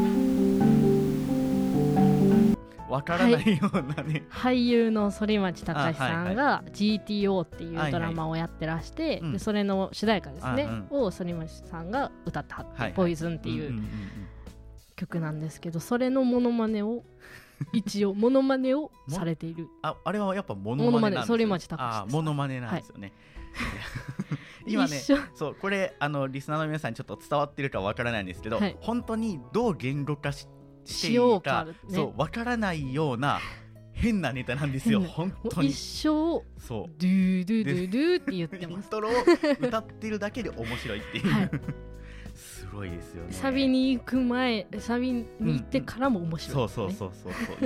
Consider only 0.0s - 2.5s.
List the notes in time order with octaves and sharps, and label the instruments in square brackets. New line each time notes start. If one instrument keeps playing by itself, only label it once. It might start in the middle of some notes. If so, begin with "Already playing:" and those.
Already playing: [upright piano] G3 [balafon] A#3
[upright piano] C4
G3
[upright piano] D3 [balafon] A3
[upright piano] G4
C4
C4
G3
D3
[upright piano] D3 [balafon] G3
[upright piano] G3
[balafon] A3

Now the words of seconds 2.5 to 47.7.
わからないようなね、俳優の反町隆史さんあが GTO っていうドラマをやってらして、うん。でそれの主題歌ですね、あを反町さんが歌ったはって、はいはい。ポイズンっていんんうん。曲なんですけどそれのモノマネを一応モノマネをされている。ああれはやっぱモノマネなんですよモノマネ反町隆史あモノマネなんですよね、今ね一緒。そうこれあのリスナーの皆さんにちょっと伝わってるかわからないんですけど、はい。本当にどう言語化ししていいうかかね。そうわからないような変なネタなんですよ。本当に。一生そう。ドゥドゥドゥドゥって言ってインますトロを歌ってるだけで面白いっていう、はいすごいですよね。サビに行く前サビに行ってからも面白いね、そうそうそうそうそう。